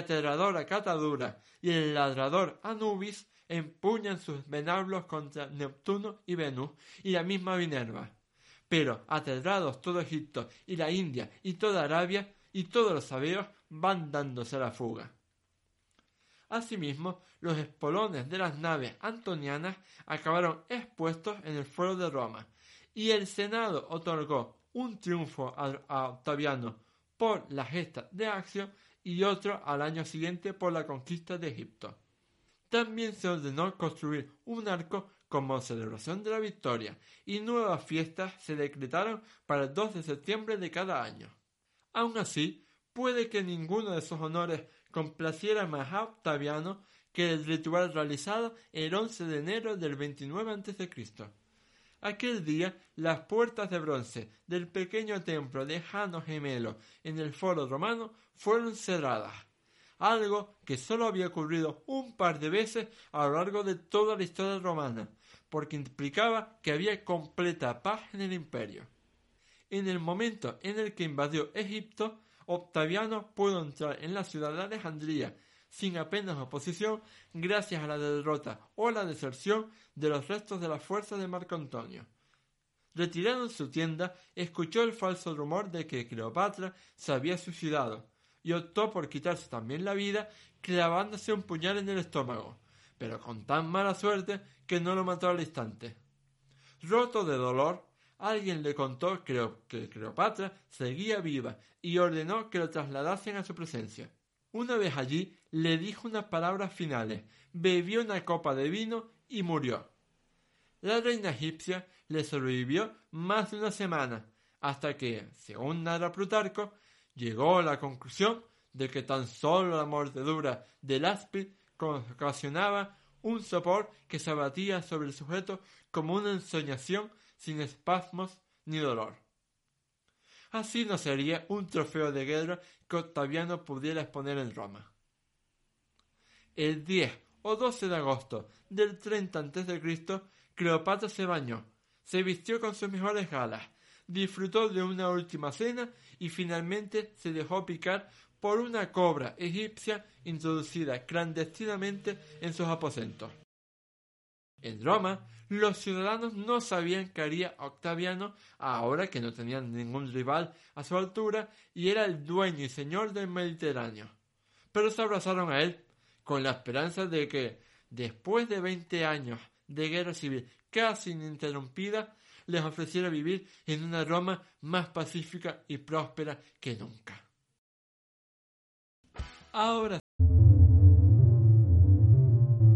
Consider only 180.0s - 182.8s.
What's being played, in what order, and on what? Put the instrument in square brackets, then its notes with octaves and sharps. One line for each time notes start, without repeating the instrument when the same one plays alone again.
[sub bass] F2
F2
A2
G2
F2
F2
G2
F2
G2
A2
C3
A#2
A2
G2
F2
G2
A2
C3
A#2
A2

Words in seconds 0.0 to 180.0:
aterradora catadura y el ladrador Anubis empuñan sus venablos contra Neptuno y Venus y la misma Minerva. Pero aterrados todo Egipto y la India y toda Arabia y todos los sabeos van dándose la fuga. Asimismo, los espolones de las naves antonianas acabaron expuestos en el foro de Roma, y el Senado otorgó un triunfo a, Octaviano por la gesta de Accio y otro al año siguiente por la conquista de Egipto. También se ordenó construir un arco como celebración de la victoria y nuevas fiestas se decretaron para el 2 de septiembre de cada año. Aun así, puede que ninguno de esos honores complaciera más a Octaviano que el ritual realizado el 11 de enero del 29 a.C. Aquel día las puertas de bronce del pequeño templo de Jano Gemelo en el foro romano fueron cerradas, algo que solo había ocurrido un par de veces a lo largo de toda la historia romana, porque implicaba que había completa paz en el imperio. En el momento en el que invadió Egipto, Octaviano pudo entrar en la ciudad de Alejandría sin apenas oposición gracias a la derrota o la deserción de los restos de la fuerza de Marco Antonio. Retirado en su tienda, escuchó el falso rumor de que Cleopatra se había suicidado y optó por quitarse también la vida clavándose un puñal en el estómago, pero con tan mala suerte que no lo mató al instante. Roto de dolor, alguien le contó que Cleopatra seguía viva y ordenó que lo trasladasen a su presencia. Una vez allí le dijo unas palabras finales, bebió una copa de vino y murió. La reina egipcia le sobrevivió más de una semana, hasta que, según narra Plutarco, llegó a la conclusión de que tan solo la mordedura del áspid ocasionaba un sopor que se abatía sobre el sujeto como una ensoñación sin espasmos ni dolor. Así no sería un trofeo de guerra que Octaviano pudiera exponer en Roma. El 10 o 12 de agosto del 30 a.C., Cleopatra se bañó, se vistió con sus mejores galas, disfrutó de una última cena y finalmente se dejó picar por una cobra egipcia introducida clandestinamente en sus aposentos. En Roma, los ciudadanos no sabían qué haría Octaviano ahora que no tenían ningún rival a su altura y era el dueño y señor del Mediterráneo. Pero se abrazaron a él con la esperanza de que, después de veinte años de guerra civil casi ininterrumpida, les ofreciera vivir en una Roma más pacífica y próspera que nunca. Ahora